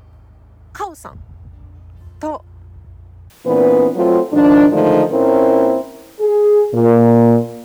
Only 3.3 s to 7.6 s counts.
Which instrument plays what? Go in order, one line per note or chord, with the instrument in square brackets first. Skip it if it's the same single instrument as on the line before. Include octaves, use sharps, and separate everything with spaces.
[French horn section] A#2 E3 B3 C4 D4 B4
F#3 A3 C4 F4
G#2 D#3 F3 D4
D3 D#3 F3 G#3 A3 D#4
A#2 A#3 C4 C#4 E4 A#4
G#4
A#2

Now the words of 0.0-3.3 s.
カオさんと